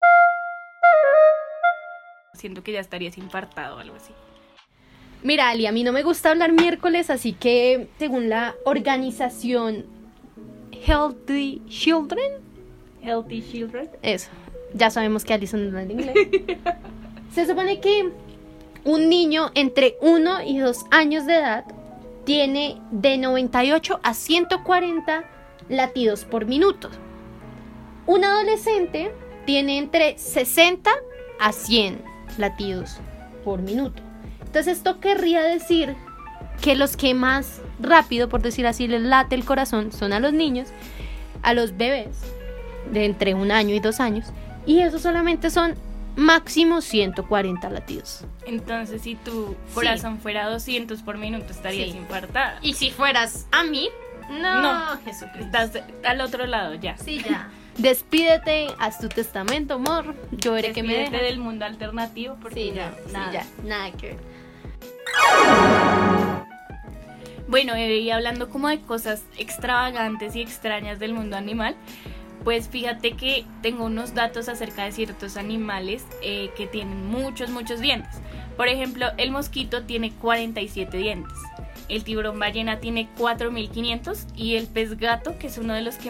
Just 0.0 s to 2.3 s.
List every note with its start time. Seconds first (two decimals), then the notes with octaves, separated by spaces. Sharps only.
0.03 F5
0.83 F5
0.93 D#5
1.03 C#5
1.14 D#5
1.63 F5